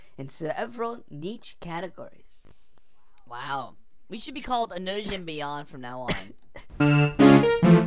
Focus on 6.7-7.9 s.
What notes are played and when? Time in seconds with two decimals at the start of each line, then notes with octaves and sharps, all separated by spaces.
6.80 D3 F6 E7
7.19 C#3 G#3 C#4 D4 F4 G#4
7.43 A#4
7.62 E3 F3 A3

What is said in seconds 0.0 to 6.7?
in several niche categories. wow. We should be called Anuj and Beyond from now on.